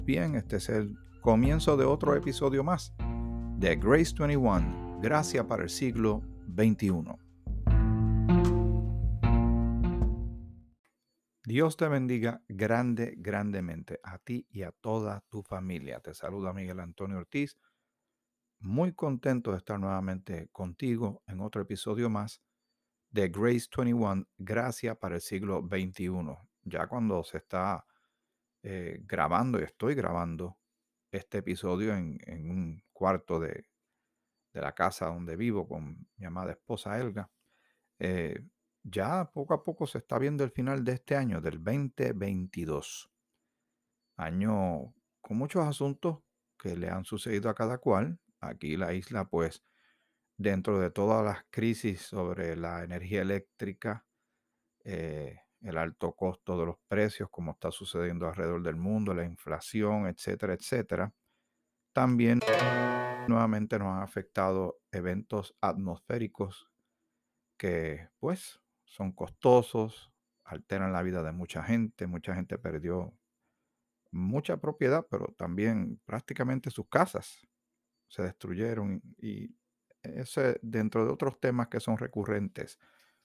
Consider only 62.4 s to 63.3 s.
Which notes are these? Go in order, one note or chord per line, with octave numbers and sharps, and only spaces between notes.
A3
A2
F3
B2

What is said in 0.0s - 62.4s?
bien. Este es el comienzo de otro episodio más de Grace 21, Gracia para el siglo XXI. Dios te bendiga grande, grandemente a ti y a toda tu familia. Te saluda Miguel Antonio Ortiz muy contento de estar nuevamente contigo en otro episodio más de Grace 21, Gracia para el siglo XXI. Ya cuando se está eh, grabando y estoy grabando este episodio en, un cuarto de, la casa donde vivo con mi amada esposa Elga, eh, ya poco a poco se está viendo el final de este año, del 2022. Año con muchos asuntos que le han sucedido a cada cual, Aquí la isla, pues, dentro de todas las crisis sobre la energía eléctrica, eh, el alto costo de los precios, como está sucediendo alrededor del mundo, la inflación, etcétera, etcétera, también